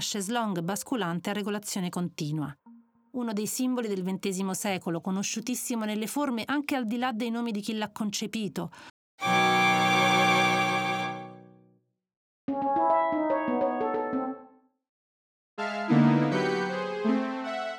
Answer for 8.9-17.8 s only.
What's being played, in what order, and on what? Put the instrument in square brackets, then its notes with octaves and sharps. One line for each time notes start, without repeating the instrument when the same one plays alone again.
[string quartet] B2 D#3 F#3 C#5 G5 D6
[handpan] C#4
C#4
E4
E5
D#4
C#5
B3
C#5
A4
A4
C4
[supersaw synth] G#3 E5 F5 A5 F6
D3 A#3 B3 D#4 E4
F#3 G4 B4 G6 B6 C#7
G#4 C5
A3 C4
E5 F#5